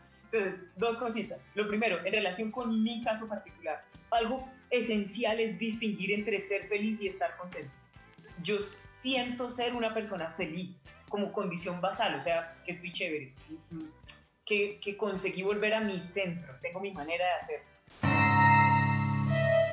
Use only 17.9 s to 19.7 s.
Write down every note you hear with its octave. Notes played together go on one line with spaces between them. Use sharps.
G#2 C#3 A#5 E6 C7
D#5 E5